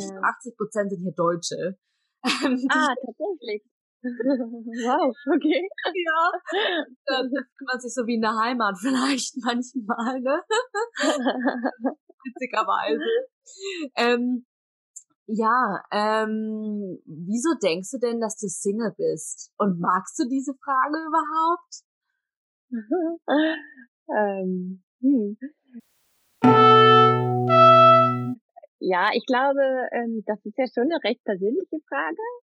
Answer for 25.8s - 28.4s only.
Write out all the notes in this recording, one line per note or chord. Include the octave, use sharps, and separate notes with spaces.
B2 A4
E5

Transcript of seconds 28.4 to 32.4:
Ja, ich glaube, ähm, das ist ja schon eine recht persönliche Frage.